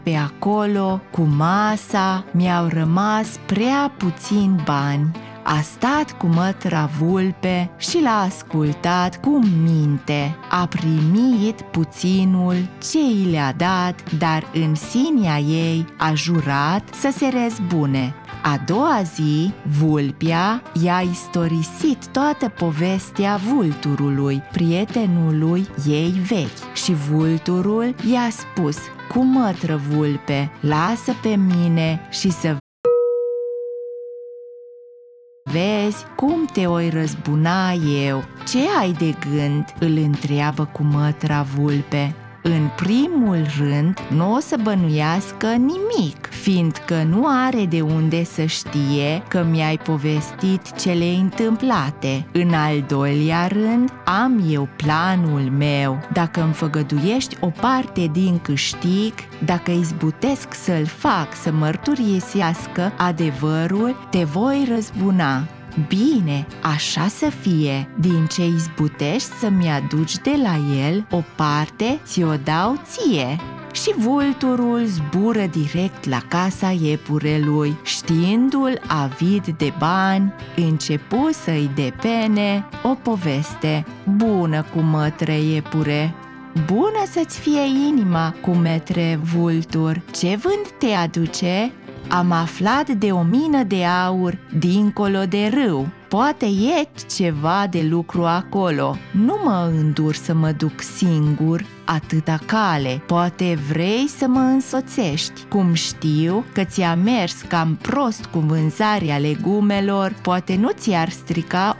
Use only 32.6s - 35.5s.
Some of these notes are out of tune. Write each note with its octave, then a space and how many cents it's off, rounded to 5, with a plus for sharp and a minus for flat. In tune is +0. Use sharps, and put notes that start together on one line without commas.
B4 -40